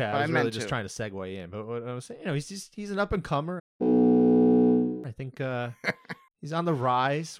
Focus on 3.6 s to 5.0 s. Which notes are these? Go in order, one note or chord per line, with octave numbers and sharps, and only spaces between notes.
B1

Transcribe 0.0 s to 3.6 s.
I I was really just to. trying to segue in. But what I was saying, you know, he's just he's an up and comer.